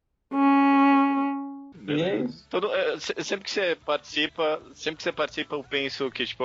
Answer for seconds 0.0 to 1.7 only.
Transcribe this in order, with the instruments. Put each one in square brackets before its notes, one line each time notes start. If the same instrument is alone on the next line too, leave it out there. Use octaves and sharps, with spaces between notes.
[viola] C#4